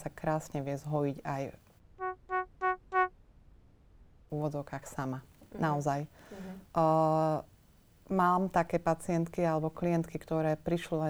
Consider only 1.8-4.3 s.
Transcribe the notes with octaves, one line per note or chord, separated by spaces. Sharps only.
F#4
F#4
F#4
F#4